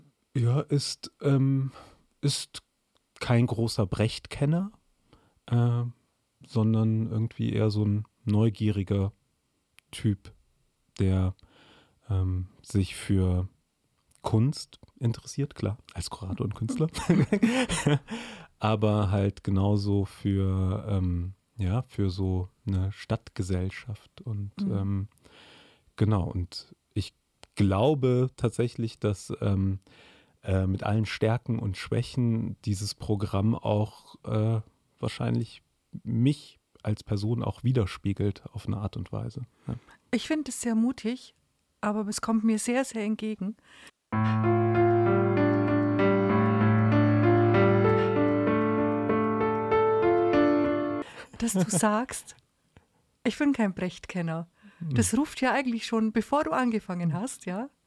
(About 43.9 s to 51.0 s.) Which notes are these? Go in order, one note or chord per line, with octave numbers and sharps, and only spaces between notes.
A2
F4
F4
G3
D4
D4
G3
A2
A2
D4
F4
G3
A4
D4
A3
D4
A3
A4
A4
F4
D4
D4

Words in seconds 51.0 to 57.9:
dass du sagst, ich bin kein Brecht-Kenner. Das ruft ja eigentlich schon, bevor du angefangen hast, ja.